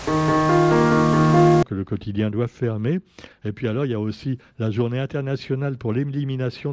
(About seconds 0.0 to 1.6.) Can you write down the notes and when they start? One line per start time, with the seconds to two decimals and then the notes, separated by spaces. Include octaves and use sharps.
0.07 D#3
0.28 D#3
0.49 F4
0.71 A#3
0.91 D#3
1.13 D#3
1.34 F4